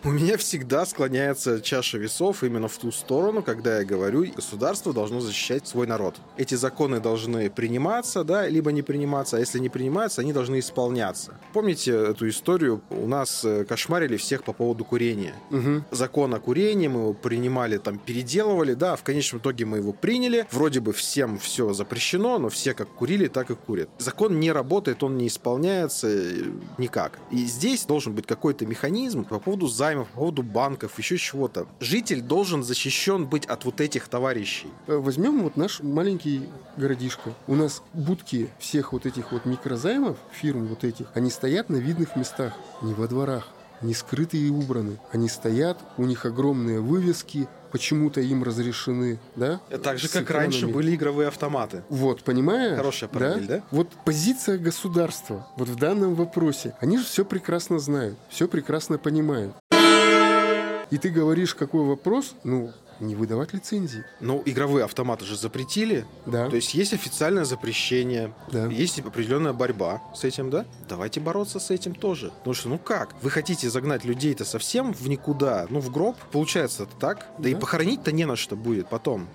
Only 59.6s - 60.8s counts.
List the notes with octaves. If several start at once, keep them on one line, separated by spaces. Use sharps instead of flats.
G#3 E4 A4